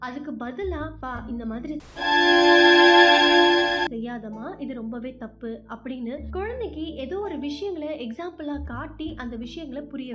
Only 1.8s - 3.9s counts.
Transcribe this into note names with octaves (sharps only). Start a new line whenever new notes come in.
D4 F4 G5 A5 G#6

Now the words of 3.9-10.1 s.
செய்யாதமா இது ரொம்பவே தப்பு அப்படின்னு குழந்தைக்கு ஏதோ ஒரு விஷயங்களை எக்ஸாம்பிளா காட்டி அந்த விஷயங்களை புரிய